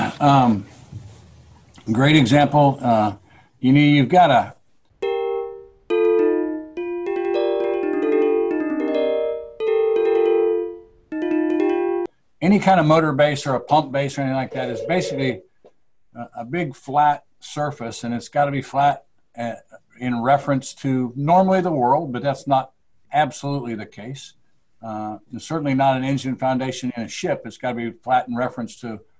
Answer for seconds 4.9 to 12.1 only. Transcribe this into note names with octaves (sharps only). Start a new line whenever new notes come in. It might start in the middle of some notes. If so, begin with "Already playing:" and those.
G4 A#4
F4 A4
F4
D#4
F4
G4
F4
G4
A#4 D5
F4
G4
F4
D#4
D4
F4 A4
G4
F4
D#4
D4
C4
G4 A#4
D#5
A#4 D5
A4
G4 A#4
F4 A4
G4 A#4
F4 A4
F4
D#4
F4
D#4
F4
G4
F4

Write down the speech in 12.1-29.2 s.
any kind of motor base or a pump base or anything like that is basically a, a big flat surface, and it's got to be flat uh, in reference to normally the world, but that's not absolutely the case. Uh, certainly not an engine foundation in a ship. It's got to be flat in reference to